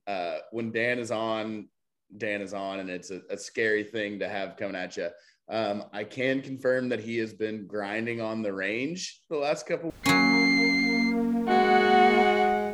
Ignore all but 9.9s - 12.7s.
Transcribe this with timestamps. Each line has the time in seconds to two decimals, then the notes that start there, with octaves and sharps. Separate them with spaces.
10.06 F#3 A#3 C#4 C7
11.48 G#3 F#4 F#5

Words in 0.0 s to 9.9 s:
Uh, when Dan is on, Dan is on, and it's a, a scary thing to have coming at you. Um, I can confirm that he has been grinding on the range the last couple